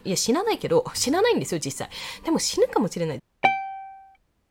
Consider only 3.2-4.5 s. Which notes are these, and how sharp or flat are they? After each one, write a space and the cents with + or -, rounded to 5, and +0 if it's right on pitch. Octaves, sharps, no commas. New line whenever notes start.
G5 -15